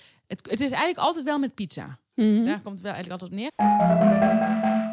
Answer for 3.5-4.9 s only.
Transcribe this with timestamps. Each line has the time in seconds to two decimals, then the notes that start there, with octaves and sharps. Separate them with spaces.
3.59 G#3 G#5
3.80 F3 F5
3.90 E5
4.01 G#3 E5
4.11 D5
4.22 A3 E5
4.41 A3
4.63 A3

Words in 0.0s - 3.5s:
het, het is eigenlijk altijd wel met pizza. Daar komt het wel eigenlijk altijd op neer.